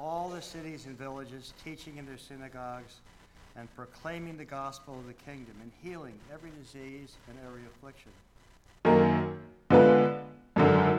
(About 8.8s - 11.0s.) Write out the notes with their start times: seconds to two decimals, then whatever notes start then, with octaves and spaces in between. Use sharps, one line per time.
8.85 F#2 D#3 A#3
9.70 D3 G#3 B3 F4 B4
10.56 G#1 F#2 D3